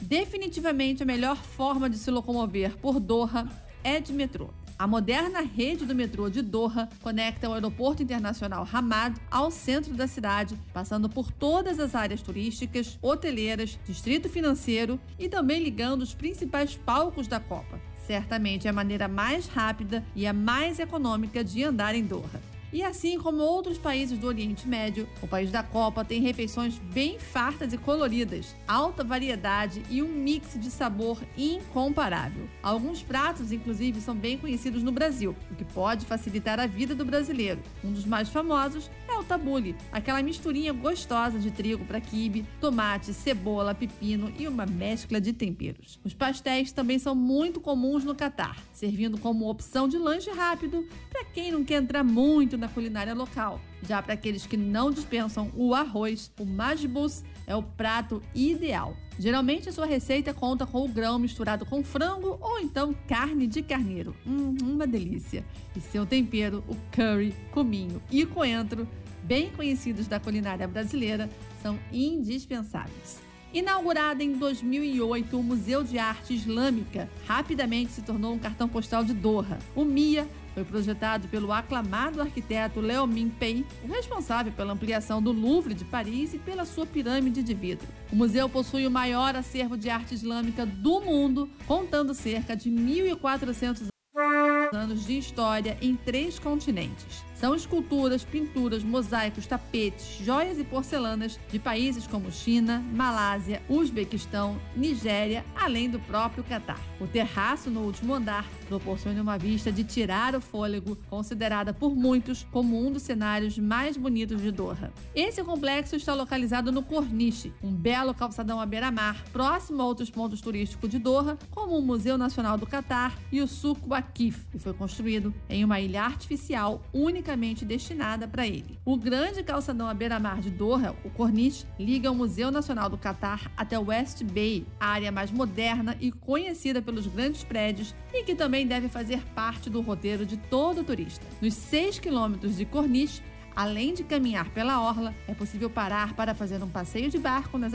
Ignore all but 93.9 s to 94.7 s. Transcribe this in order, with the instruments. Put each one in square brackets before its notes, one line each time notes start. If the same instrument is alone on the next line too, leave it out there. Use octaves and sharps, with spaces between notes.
[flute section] D4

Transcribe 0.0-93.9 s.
Definitivamente a melhor forma de se locomover por Doha é de metrô. A moderna rede do metrô de Doha conecta o aeroporto internacional Hamad ao centro da cidade, passando por todas as áreas turísticas, hoteleiras, distrito financeiro e também ligando os principais palcos da Copa. Certamente é a maneira mais rápida e a mais econômica de andar em Doha. E assim como outros países do Oriente Médio, o país da Copa tem refeições bem fartas e coloridas, alta variedade e um mix de sabor incomparável. Alguns pratos, inclusive, são bem conhecidos no Brasil, o que pode facilitar a vida do brasileiro. Um dos mais famosos é o tabule, aquela misturinha gostosa de trigo para quibe, tomate, cebola, pepino e uma mescla de temperos. Os pastéis também são muito comuns no Catar, servindo como opção de lanche rápido para quem não quer entrar muito na culinária local. Já para aqueles que não dispensam o arroz, o majbus é o prato ideal. Geralmente a sua receita conta com o grão misturado com frango ou então carne de carneiro. Hum, uma delícia. E seu tempero, o curry, cominho e coentro, bem conhecidos da culinária brasileira, são indispensáveis. Inaugurada em 2008, o Museu de Arte Islâmica rapidamente se tornou um cartão postal de Doha. O MIA foi projetado pelo aclamado arquiteto Leo Min-pei, o responsável pela ampliação do Louvre de Paris e pela sua pirâmide de vidro. O museu possui o maior acervo de arte islâmica do mundo, contando cerca de 1.400